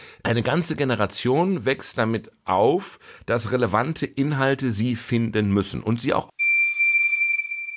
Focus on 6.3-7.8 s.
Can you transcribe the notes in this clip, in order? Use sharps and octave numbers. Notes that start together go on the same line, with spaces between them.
D7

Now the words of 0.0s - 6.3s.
Eine ganze Generation wächst damit auf, dass relevante Inhalte sie finden müssen und sie auch